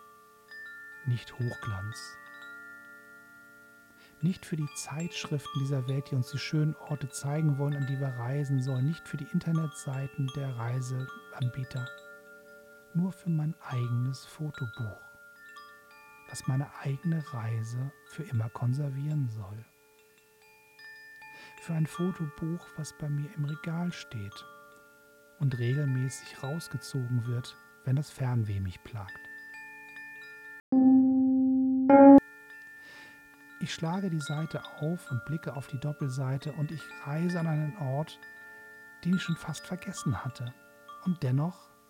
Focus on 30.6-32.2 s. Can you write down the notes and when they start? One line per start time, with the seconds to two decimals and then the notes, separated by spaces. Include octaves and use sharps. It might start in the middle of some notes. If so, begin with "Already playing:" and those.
30.72 C4
31.90 C#4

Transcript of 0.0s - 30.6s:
Nicht Hochglanz. Nicht für die Zeitschriften dieser Welt, die uns die schönen Orte zeigen wollen, an die wir reisen sollen. Nicht für die Internetseiten der Reiseanbieter. Nur für mein eigenes Fotobuch, das meine eigene Reise für immer konservieren soll. Für ein Fotobuch, was bei mir im Regal steht und regelmäßig rausgezogen wird, wenn das Fernweh mich plagt.